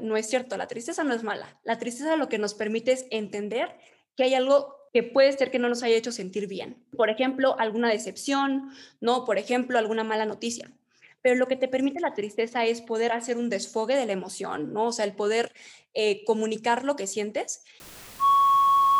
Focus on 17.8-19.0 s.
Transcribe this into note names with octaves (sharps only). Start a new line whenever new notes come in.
C#6